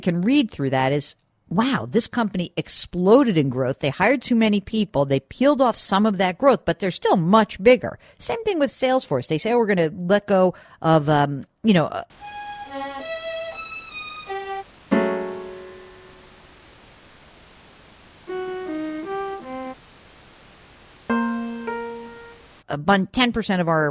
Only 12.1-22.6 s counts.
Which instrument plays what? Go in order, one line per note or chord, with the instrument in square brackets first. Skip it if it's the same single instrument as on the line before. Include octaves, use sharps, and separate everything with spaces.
[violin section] G#5
C#4
E5
E6
D#6
G4
[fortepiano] F#3 G#3 A3 C#4
[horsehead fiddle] F#4
D#4
G4
C4
[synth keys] A#3 [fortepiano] C5
[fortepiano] A#4